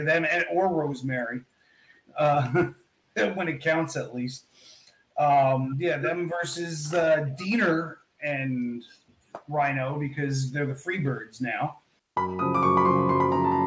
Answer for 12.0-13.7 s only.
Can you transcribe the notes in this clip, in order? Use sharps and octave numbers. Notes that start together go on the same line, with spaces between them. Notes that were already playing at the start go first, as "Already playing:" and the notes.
F#2 B5
C#3 F3 D#6
D6
F#2 C#6
B5
C#3 F3 C6
F#2 C6
B5
C#3 F3 A#5
A5
A#5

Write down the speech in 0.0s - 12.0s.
Them or Rosemary, uh, when it counts at least. Um, yeah, them versus uh, Deaner and Rhino because they're the Freebirds now.